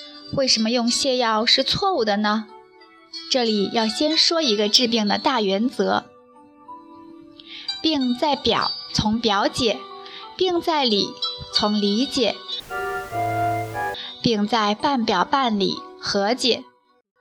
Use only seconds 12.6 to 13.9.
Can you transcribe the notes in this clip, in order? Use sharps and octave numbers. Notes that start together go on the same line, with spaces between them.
F#4 G4 A#4 D5 F6
A2 F5
B3 G4 D5 G#5